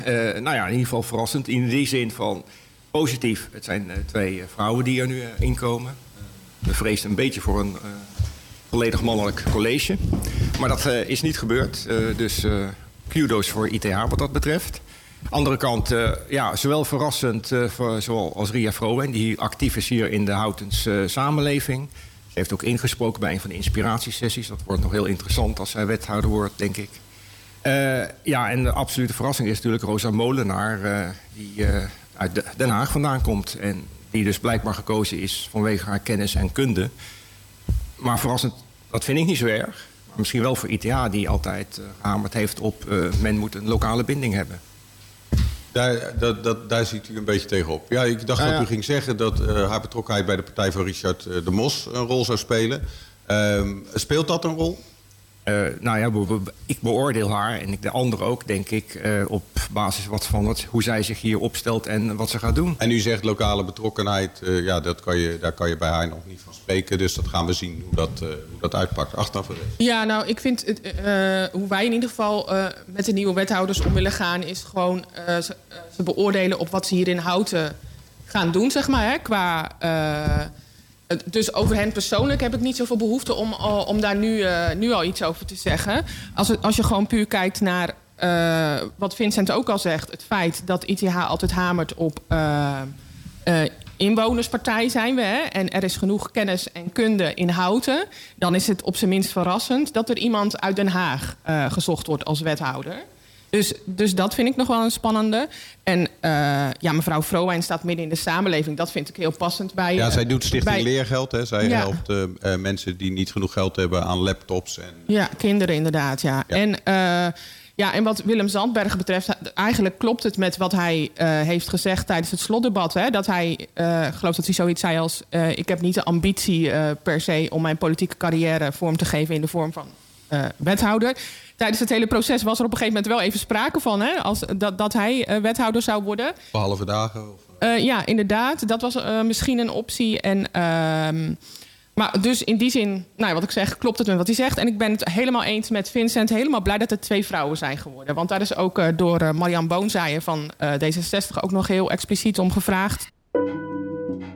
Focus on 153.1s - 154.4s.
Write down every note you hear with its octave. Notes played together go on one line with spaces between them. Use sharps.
G2 B4
D#3
G2
D#3
F#2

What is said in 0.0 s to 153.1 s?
nou ja, in ieder geval verrassend. In die zin van positief. Het zijn twee vrouwen die er nu inkomen. We vreesden een beetje voor een volledig mannelijk college. Maar dat uh, is niet gebeurd. Uh, dus uh, kudo's voor ITH wat dat betreft. Andere kant, ja, zowel verrassend voor, zoals Ria Vrowen... die actief is hier in de Houtens samenleving. Ze heeft ook ingesproken bij een van de inspiratiesessies. Dat wordt nog heel interessant als zij wethouder wordt, denk ik. ja, en de absolute verrassing is natuurlijk Rosa Molenaar... die uit Den Haag vandaan komt... en die dus blijkbaar gekozen is vanwege haar kennis en kunde... Maar verrassend, dat vind ik niet zo erg. Misschien wel voor ITA, die altijd uh, gehamerd heeft op... Uh, men moet een lokale binding hebben. Daar, dat, dat, daar ziet u een beetje tegenop. Ja, ik dacht dat u ging zeggen dat uh, haar betrokkenheid bij de partij van Richard de Mos een rol zou spelen. Ehm, speelt dat een rol? Uh, nou ja, ik beoordeel haar en de anderen ook, denk ik, uh, op basis wat van wat, hoe zij zich hier opstelt en wat ze gaat doen. En u zegt lokale betrokkenheid, uh, ja, dat kan je, daar kan je bij haar nog niet van spreken. Dus dat gaan we zien hoe dat, hoe dat uitpakt. Achteraf. Ja, nou, ik vind het, hoe wij in ieder geval met de nieuwe wethouders om willen gaan, is gewoon ze, ze, beoordelen op wat ze hier in Houten gaan doen, zeg maar, hè, qua dus over hen persoonlijk heb ik niet zoveel behoefte om, om daar nu, uh, nu al iets over te zeggen. Als, als je gewoon puur kijkt naar uh, wat Vincent ook al zegt... het feit dat ITH altijd hamert op inwonerspartij zijn we... Hè, en er is genoeg kennis en kunde in Houten... dan is het op zijn minst verrassend dat er iemand uit Den Haag gezocht wordt als wethouder... Dus, dus dat vind ik nog wel een spannende. En uh, ja, mevrouw Vrowijn staat midden in de samenleving. Dat vind ik heel passend bij... Ja, zij doet Stichting bij... Leergeld. Hè. Zij ja. helpt uh, mensen die niet genoeg geld hebben aan laptops. En... Ja, kinderen inderdaad, ja. ja. En... Ja, en wat Willem Zandberg betreft, eigenlijk klopt het met wat hij uh, heeft gezegd tijdens het slotdebat. Hè? Dat hij, uh, geloof dat hij zoiets zei als: uh, Ik heb niet de ambitie per se om mijn politieke carrière vorm te geven in de vorm van wethouder tijdens het hele proces was er op een gegeven moment wel even sprake van... Hè, als, dat, dat hij uh, wethouder zou worden. Behalve dagen? Of? Uh, ja, inderdaad. Dat was uh, misschien een optie. En, ehm, maar dus in die zin, nou, wat ik zeg, klopt het met wat hij zegt. En ik ben het helemaal eens met Vincent. Helemaal blij dat er twee vrouwen zijn geworden. Want daar is ook door Marianne Boonzaaien van D66 ook nog heel expliciet om gevraagd...